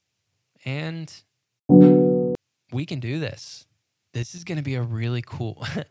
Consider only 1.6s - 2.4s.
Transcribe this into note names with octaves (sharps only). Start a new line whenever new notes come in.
D3 F#3 B3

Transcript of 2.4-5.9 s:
we can do this. This is going to be a really cool.